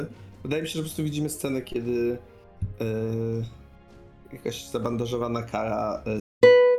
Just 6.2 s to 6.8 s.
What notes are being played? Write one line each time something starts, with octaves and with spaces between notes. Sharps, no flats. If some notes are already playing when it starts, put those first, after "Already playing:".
B4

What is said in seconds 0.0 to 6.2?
Wydaje mi się, że po prostu widzimy scenę, kiedy e, jakaś zabandażowana kara